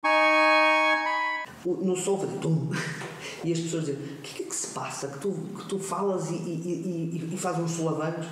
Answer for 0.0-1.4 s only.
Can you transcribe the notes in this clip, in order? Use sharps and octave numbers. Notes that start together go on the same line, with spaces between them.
D#4 G#5 C#6
B5